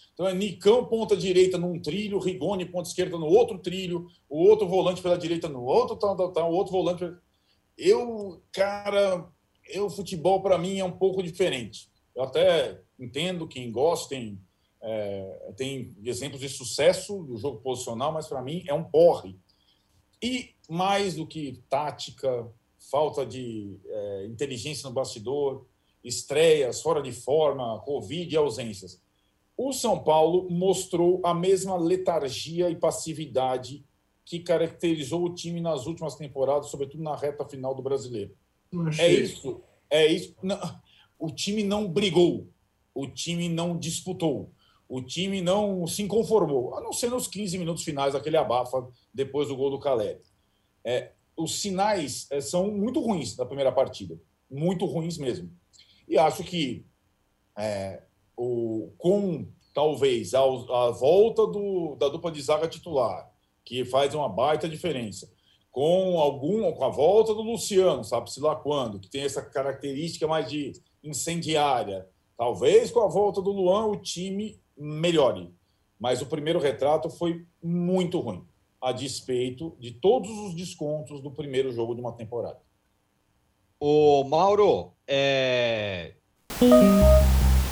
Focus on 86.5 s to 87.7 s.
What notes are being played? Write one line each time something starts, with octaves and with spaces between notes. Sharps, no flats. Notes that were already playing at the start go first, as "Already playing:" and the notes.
B3
D#5
G3
C2
C2
C2